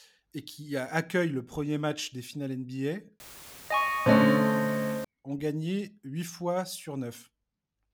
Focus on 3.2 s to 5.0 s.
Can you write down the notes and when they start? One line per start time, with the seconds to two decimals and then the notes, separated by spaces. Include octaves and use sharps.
3.70 D#5 G#5 C#6
4.06 D3 A3 C#4 C5 D#5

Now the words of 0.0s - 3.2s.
et qui accueillent le premier match des finales NBA